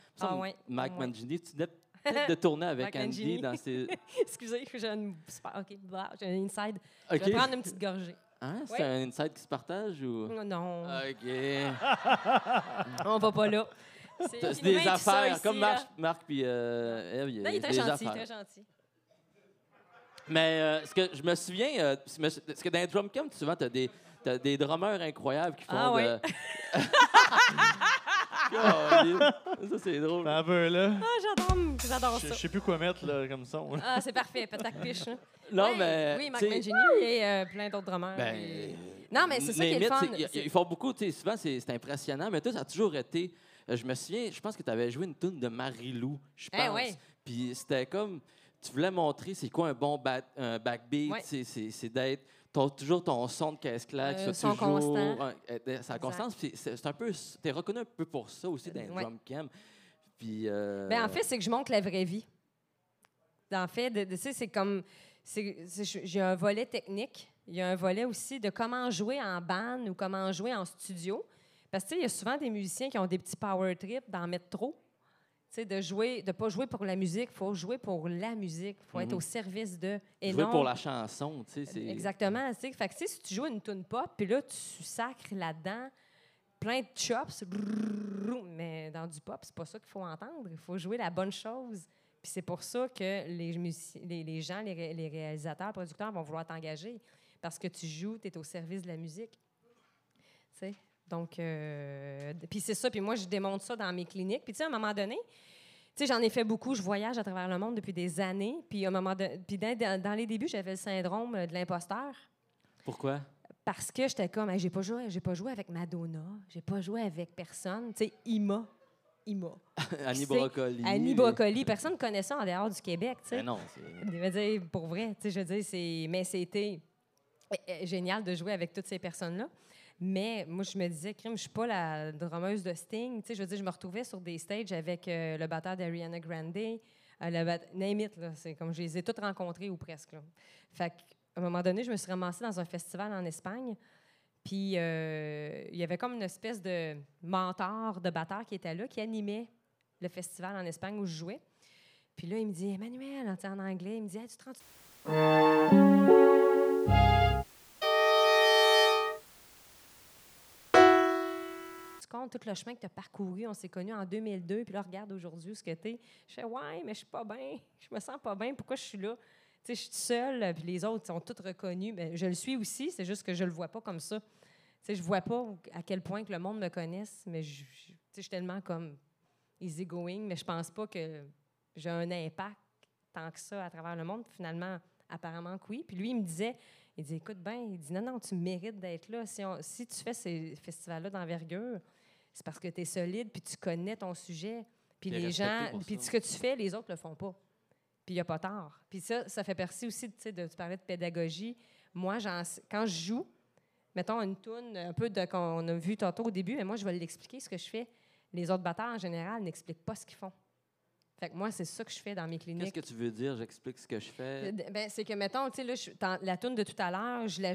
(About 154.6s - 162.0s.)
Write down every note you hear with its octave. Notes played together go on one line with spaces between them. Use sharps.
D#3 A5
G3 C#4
F#4 A4
C2 G2 G#4 F5
G4 A4 D#5
E4 F#4